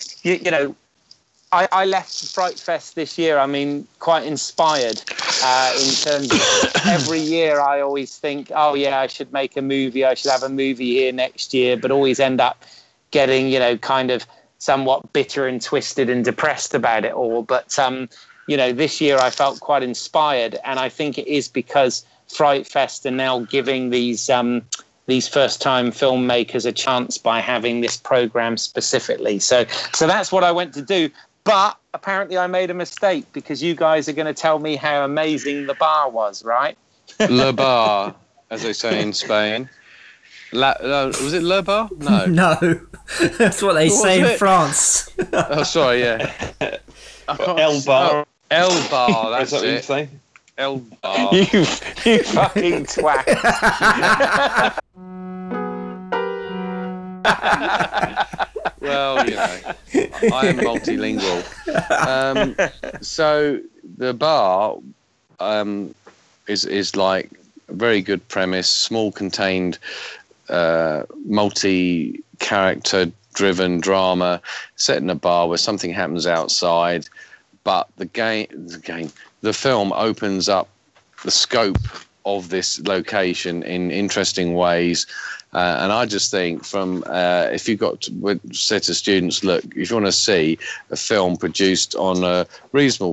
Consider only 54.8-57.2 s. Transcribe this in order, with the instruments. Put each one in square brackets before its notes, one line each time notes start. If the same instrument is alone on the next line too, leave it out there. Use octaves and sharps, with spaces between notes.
[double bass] F#3
[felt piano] B3 G#4
G4 A#4 B4
[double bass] F#3